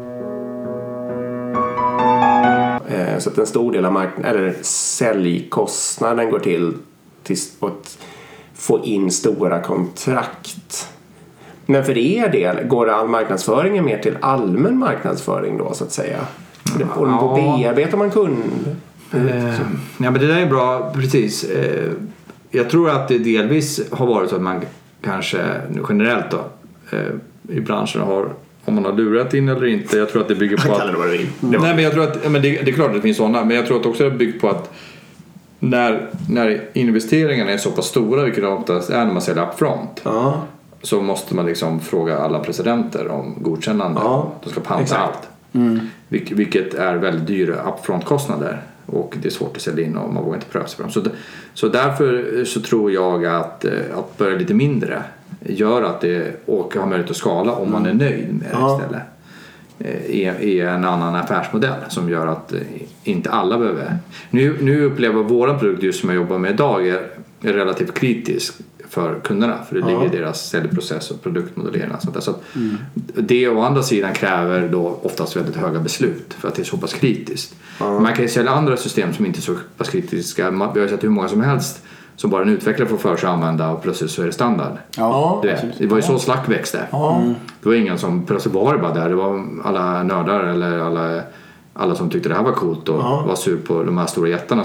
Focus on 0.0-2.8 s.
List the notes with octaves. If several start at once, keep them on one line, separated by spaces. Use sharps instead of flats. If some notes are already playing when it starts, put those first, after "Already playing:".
Already playing: B2
G#3
B2
B2
B2 C#6
B5
B2 A5
G#5
B2 F#5